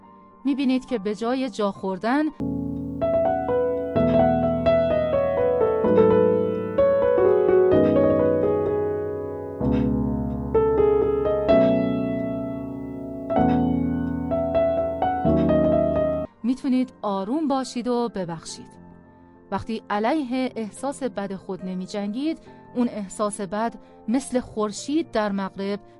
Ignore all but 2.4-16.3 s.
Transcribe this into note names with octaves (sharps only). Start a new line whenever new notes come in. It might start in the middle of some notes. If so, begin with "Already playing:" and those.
Already playing: E2 B2 A3 C#4
E5
E5
F#5
B4
E2 B2 A3 E5
E5
F#5
E5
E5
D#5
C#5
B4
A4
G#2 F#3 A3 B4
A4
B4
C#5
B4
F#4
G#4
F#4
F#2 D#3 G#3 B3 D#5
C#5
D#5
C#5
B4
G#4
G#4
C#2 B2 G#3
A4
G#4
G#4
D#5
B2 F#3 A3 C#4 E5
E5
E2 B2 A3 C#4 F#5
E5
E5
E5
F#5
D#2 D#3 F#3 C#4 E5
D#5
D#5
E5
D#5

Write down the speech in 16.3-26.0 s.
می‌تونید آروم باشید و ببخشید. وقتی علیه احساس بد خود نمی جنگید اون احساس بد مثل خورشید در مغرب